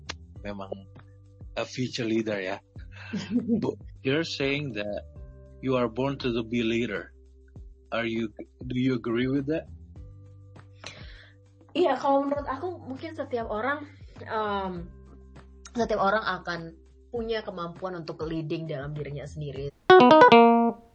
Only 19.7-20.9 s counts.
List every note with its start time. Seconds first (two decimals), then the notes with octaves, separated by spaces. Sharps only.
19.90 F#4
20.00 B3
20.11 D#4
20.21 B4
20.32 A#3